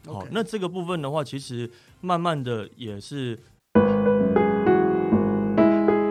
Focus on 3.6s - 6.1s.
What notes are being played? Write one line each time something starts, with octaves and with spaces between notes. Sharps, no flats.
G#1 B4
B4
F#2
G#4
E3 F#4
G#1
G#3 E4
G#4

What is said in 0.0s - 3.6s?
好，那这个部分的话，其实慢慢的也是。